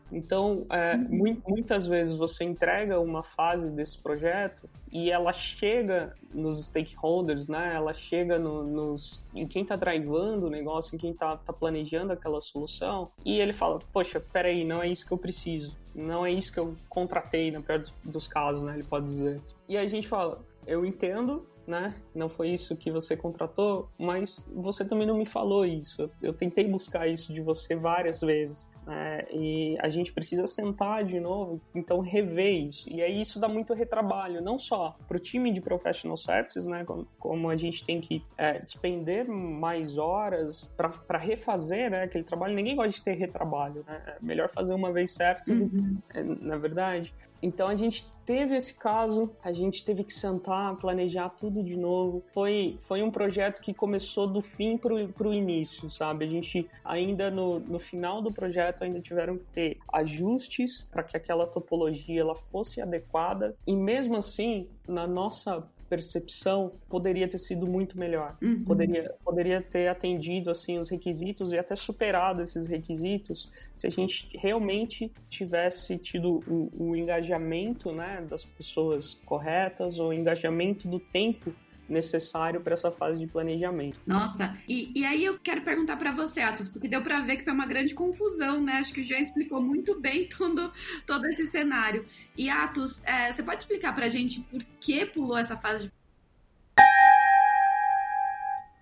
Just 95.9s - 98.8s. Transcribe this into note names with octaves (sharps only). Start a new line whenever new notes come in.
G5 G#5 A#6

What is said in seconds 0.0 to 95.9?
Então, é, muitas vezes você entrega uma fase desse projeto e ela chega nos stakeholders, né? Ela chega no, nos, em quem está drivando o negócio, em quem está tá planejando aquela solução solução, e ele fala, poxa, peraí, não é isso que eu preciso, não é isso que eu contratei, no pior dos, dos casos, né, ele pode dizer. E a gente fala, eu entendo, né? Não foi isso que você contratou, mas você também não me falou isso. Eu, tentei buscar isso de você várias vezes, né? E a gente precisa sentar de novo, então rever isso. E aí isso dá muito retrabalho, não só para o time de professional services, né? Como, como a gente tem que é, despender mais horas para refazer né, aquele trabalho. Ninguém gosta de ter retrabalho, né? É melhor fazer uma vez certo, uhum. É, na verdade. Então a gente teve esse caso, a gente teve que sentar, planejar tudo de novo. Foi, foi um projeto que começou do fim pro, pro início, sabe? A gente ainda no, no final do projeto ainda tiveram que ter ajustes para que aquela topologia ela fosse adequada e mesmo assim, na nossa percepção poderia ter sido muito melhor. Uhum. Poderia, poderia ter atendido assim os requisitos e até superado esses requisitos se a gente realmente tivesse tido o, o engajamento né, das pessoas corretas, ou o engajamento do tempo necessário para essa fase de planejamento. Nossa, e, e aí eu quero perguntar para você, Atos, porque deu para ver que foi uma grande confusão, né? Acho que o Jean explicou muito bem todo, todo esse cenário. E Atos, é, você pode explicar para a gente por que pulou essa fase de